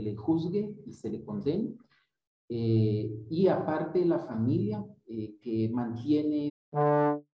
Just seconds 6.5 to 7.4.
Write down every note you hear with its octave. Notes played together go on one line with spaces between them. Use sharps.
D3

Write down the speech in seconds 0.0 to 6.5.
le juzgue y se le condene. Eh, y aparte la familia eh, que mantiene